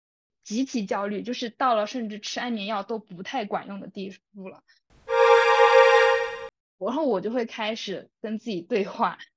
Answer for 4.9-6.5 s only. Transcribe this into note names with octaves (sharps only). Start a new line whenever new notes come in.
A#4 C5 G#5 A#5 D6 A#6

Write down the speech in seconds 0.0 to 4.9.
极其焦虑，就是到了甚至吃安眠药都不太管用的地步了。